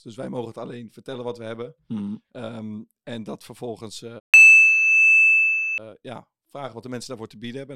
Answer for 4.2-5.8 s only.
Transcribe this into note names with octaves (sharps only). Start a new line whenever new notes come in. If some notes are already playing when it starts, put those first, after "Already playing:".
E7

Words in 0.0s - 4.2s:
Dus wij mogen het alleen vertellen wat we hebben. Mm. Ehm, en dat vervolgens